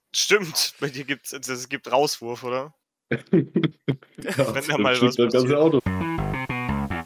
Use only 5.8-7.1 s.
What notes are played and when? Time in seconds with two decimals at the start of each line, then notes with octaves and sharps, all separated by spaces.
5.86 F#2
6.01 E3
6.18 G1
6.33 C3
6.49 B2
6.68 C#2
6.90 E2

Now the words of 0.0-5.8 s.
stimmt. Bei dir also es gibt Rauswurf, oder? ja, Wenn da mal was das ganze. Auto